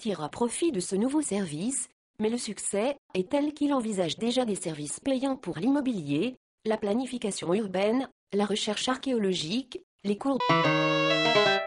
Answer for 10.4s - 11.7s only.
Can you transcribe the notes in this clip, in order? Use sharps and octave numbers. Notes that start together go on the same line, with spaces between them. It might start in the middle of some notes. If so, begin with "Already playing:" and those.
Already playing: B4
E3
D#3 C#5
E5
A#3
G#3
G3